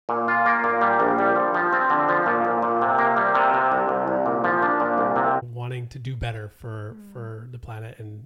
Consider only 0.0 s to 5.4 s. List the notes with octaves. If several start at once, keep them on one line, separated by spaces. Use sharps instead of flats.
A#2
F4
A#3
A#2
G3
A#1
G3
F3
F3
C4
D3
F3
A#2
A#2
A#2
C3
A#3
G3
C3
C3
C2
C2
C2
A#2
F3
D4
A#2
C2
C3